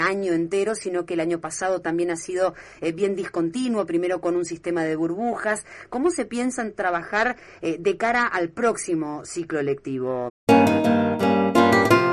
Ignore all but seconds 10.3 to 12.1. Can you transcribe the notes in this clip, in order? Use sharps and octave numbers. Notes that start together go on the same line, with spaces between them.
G2 D#3 A#3 C#4
D#4
G2 D#3 A#3
G2 G3 A#3 C#4
G2 G3 A#3 C#4 F4
G4
G4
C3 F3 C4 F4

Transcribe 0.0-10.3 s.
año entero, sino que el año pasado también ha sido eh, bien discontinuo, primero con un sistema de burbujas. ¿Cómo se piensan trabajar eh, de cara al próximo ciclo lectivo,